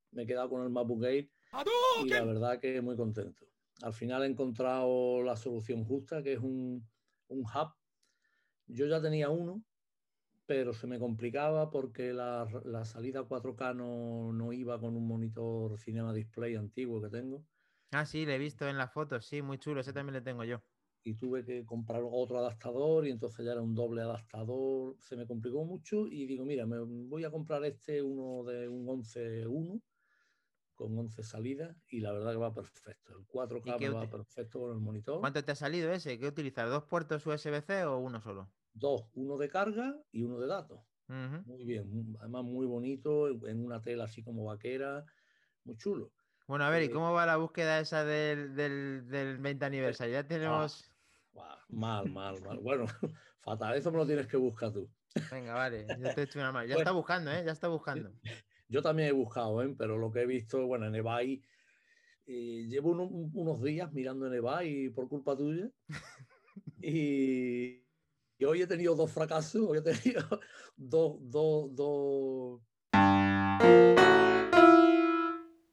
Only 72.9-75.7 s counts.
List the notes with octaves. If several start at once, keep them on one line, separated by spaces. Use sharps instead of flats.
G2
F3 A#3
A1 F#4
E4 F4